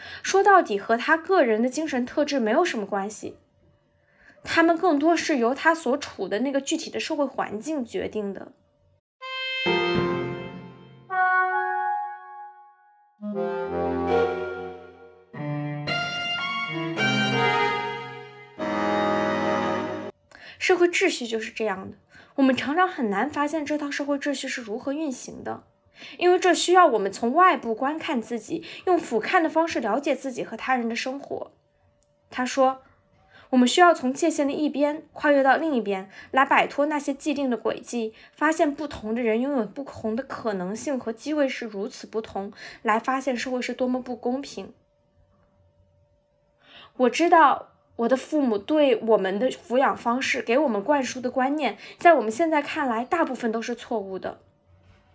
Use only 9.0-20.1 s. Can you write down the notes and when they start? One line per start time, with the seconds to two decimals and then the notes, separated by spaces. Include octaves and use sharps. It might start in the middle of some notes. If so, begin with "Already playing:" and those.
9.23 C5
9.66 F3 G4 A4 A#4
9.95 C3 F#3 A3
11.11 F#4
11.52 G#5
13.21 G#3
13.34 F3 G4
13.66 F2
14.08 F#4 A#4
15.33 D3
15.87 F5
16.40 C#6
16.68 D#3 E4
16.97 C3 G#3 G5 F6 G6
17.34 G#4 A#4 F#5 A#5
18.58 E2 G#2 F#3 D#5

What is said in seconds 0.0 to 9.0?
说到底和他个人的精神特质没有什么关系。他们更多是由他所处的那个具体的社会环境决定的，